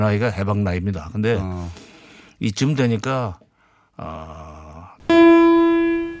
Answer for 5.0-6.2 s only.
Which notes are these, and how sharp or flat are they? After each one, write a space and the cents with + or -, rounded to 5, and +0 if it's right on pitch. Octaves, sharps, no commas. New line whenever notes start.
E4 +25